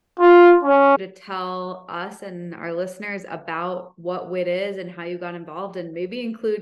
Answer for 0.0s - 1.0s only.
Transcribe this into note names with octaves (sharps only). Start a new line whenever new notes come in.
F4
C#4